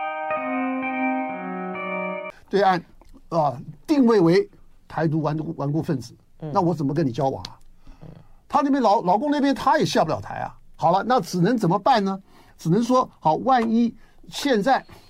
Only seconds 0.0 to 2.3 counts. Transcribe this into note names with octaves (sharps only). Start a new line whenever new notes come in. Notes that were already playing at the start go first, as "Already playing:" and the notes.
Already playing: D#4 G5
D#5
C4 F#5
D#4 G5
F#3
D#4 D5